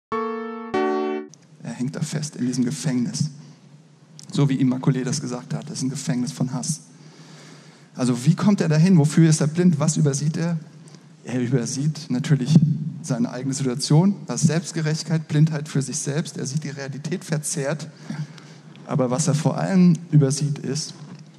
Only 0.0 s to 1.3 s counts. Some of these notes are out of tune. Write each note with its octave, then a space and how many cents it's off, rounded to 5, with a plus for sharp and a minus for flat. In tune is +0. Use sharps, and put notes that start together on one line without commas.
A#3 +0 A4 +0 C#6 +10
A3 +30 D4 +0 F#4 +30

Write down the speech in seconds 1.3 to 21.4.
Er hängt da fest in diesem Gefängnis. So wie Immaculée das gesagt hat, das ist ein Gefängnis von Hass. Also wie kommt er dahin? Wofür ist er blind? Was übersieht er? Er übersieht natürlich seine eigene Situation, was Selbstgerechtigkeit, Blindheit für sich selbst. Er sieht die Realität verzerrt. Aber was er vor allem übersieht, ist